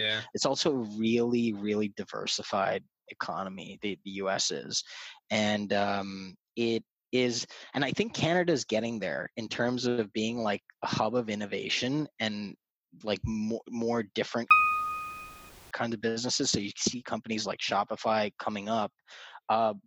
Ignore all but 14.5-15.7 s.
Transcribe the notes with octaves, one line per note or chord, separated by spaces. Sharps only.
D#6